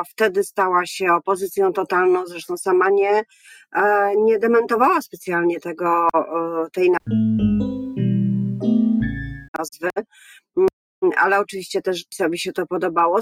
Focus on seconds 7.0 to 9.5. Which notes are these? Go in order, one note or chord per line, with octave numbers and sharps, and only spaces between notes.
A2 A3
G#1 G2 G#3
C4 B4
B2 E3 G3
A3 B3 D#4 G4 D#5
A1 C#3 G#6 A6 C#7